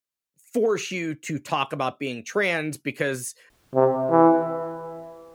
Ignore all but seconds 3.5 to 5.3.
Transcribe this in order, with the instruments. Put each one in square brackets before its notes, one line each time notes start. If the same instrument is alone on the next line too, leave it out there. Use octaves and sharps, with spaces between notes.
[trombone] C3
E3